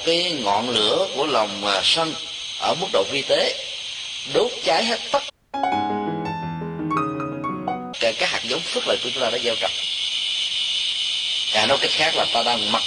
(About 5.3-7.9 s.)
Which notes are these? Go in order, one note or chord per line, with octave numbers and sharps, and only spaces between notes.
C#4 G#5
F#5
G#2 G#5
G#3
E3
E2 A5
E2
G#3
D#3
C#6
C#3 D#6
C#3
D#6
C#4
C#6
F#3
B3 F#5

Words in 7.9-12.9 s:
cả các hạt giống phước lợi của chúng ta đã gieo trồng. À, nói cách khác là ta đang mặc